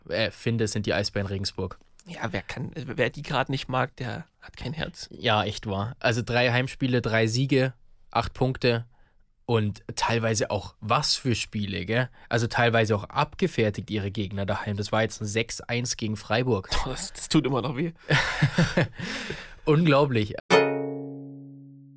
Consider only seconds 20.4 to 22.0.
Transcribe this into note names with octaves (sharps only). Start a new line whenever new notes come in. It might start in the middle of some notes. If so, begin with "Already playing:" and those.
C#3 F#4 A4 A#4 D#5 F#5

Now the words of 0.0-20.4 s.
Äh, finde, sind die Eisbären Regensburg. Ja, wer kann, wer die gerade nicht mag, der hat kein Herz. Ja, echt wahr. Also drei Heimspiele, drei Siege, acht Punkte und teilweise auch was für Spiele, gell? Also teilweise auch abgefertigt ihre Gegner daheim. Das war jetzt ein 6-1 gegen Freiburg. Oh, das, das tut immer noch weh. Unglaublich.